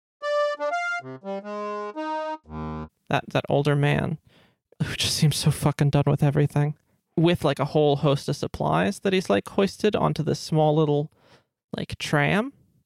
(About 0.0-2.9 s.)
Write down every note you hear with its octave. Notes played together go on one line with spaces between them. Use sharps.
D5
D4
F5
C3
G3
G#3
D#4
D#2